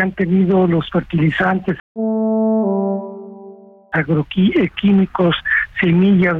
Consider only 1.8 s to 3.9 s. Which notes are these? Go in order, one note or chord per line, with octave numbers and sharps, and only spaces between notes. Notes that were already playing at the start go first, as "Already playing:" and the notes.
A3
G3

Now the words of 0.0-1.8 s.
han tenido los fertilizantes,